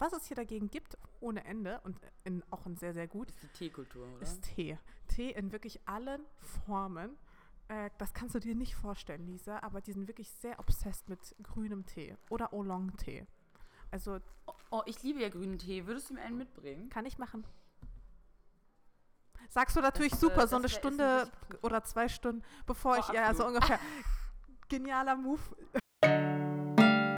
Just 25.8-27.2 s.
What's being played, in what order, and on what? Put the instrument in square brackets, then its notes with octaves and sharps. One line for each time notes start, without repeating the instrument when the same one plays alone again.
[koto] D3 F#3 [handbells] D#5 C#7
[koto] G3 F5 [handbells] A3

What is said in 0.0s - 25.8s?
Was es hier dagegen gibt, ohne Ende und in, auch in sehr, sehr gut, Das ist die Teekultur, oder? ist Tee. Tee in wirklich allen Formen. Äh, das kannst du dir nicht vorstellen, Lisa, aber die sind wirklich sehr obsessed mit grünem Tee oder Oolong-Tee. Also oh, oh, ich liebe ja grünen Tee. Würdest du mir einen mitbringen? kann ich machen. Sagst du natürlich Das, äh, super, so eine Stunde oder zwei Stunden, bevor ich, Vor ja, so ungefähr. Genialer Move